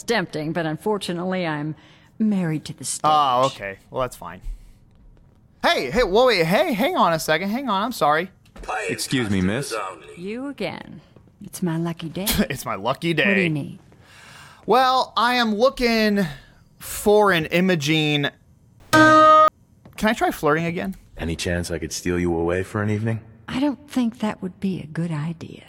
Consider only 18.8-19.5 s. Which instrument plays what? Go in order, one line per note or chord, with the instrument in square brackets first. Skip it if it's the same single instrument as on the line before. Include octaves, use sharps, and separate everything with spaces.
[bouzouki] D#4